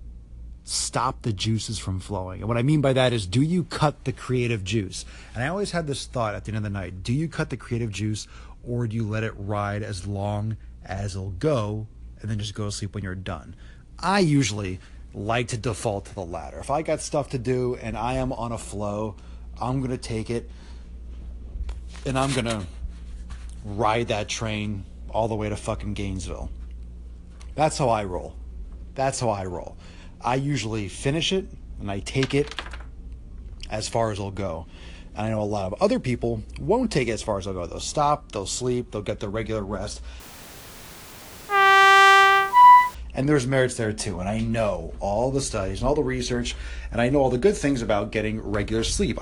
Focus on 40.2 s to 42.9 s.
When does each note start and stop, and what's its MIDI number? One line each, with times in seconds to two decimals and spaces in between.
41.52 42.50 67
42.54 42.83 83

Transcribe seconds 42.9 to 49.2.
And there's merits there too. And I know all the studies and all the research, and I know all the good things about getting regular sleep.